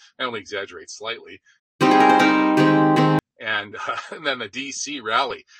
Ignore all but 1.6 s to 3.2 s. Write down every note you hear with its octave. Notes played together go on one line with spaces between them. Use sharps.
G3 C4 D#4 G4
G#4
A#4
C5
G3 C4 D#4 A#4
D#3 G#3 C4 G4
D#3 G#3 C4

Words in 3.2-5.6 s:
And, uh, and then the DC rally.